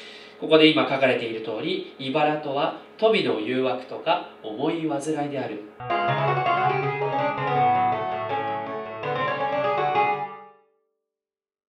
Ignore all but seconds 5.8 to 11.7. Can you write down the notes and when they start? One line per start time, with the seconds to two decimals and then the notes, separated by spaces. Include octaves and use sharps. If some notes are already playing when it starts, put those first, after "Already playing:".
Already playing: B2
5.90 G#3 F4
6.08 C#3 D#4
6.18 E4
6.26 E3 F#4
6.37 F#4
6.45 G#3 F4
6.57 F#4
6.63 C#3
6.69 G4
6.82 C#3 G#4
7.01 E3 D#4
7.12 C#4
7.19 G#3 D4
7.38 C#3 C4
7.47 B3
7.55 A2
7.75 F#3
7.92 A3
8.12 A2
8.29 A2 C#4
8.47 F#3
8.66 A3
8.85 A2
9.03 D3 B3
9.15 C4
9.21 G3
9.28 C#4
9.40 D3 C#4
9.52 D4
9.58 G3
9.64 G#4
9.77 D3 F#4
9.95 G3 G#4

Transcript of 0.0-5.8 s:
ここで今書かれている通り、茨とは富の誘惑とか思い煩いである、